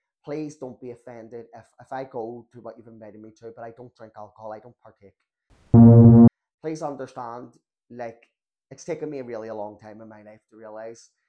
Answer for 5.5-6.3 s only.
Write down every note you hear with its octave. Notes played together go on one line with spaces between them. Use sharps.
A#2
A#2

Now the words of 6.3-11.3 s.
Please understand, like it's taken me really a long time in my life to realize